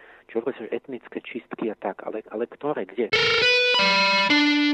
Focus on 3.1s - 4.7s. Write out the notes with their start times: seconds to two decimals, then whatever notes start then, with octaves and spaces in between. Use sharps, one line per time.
3.13 A4 A#4
3.42 B4
3.74 D5 B5
4.30 D4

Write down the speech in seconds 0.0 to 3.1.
Čo že etnické čistky a tak, ale, ale ktoré, kde?